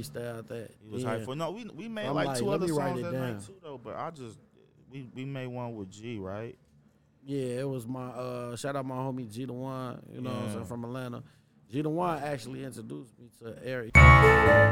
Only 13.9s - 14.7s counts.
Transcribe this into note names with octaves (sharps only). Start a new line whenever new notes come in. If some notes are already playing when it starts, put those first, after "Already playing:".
A1 D2 C3 C#6 C#7
A4
G#2 D5 A#6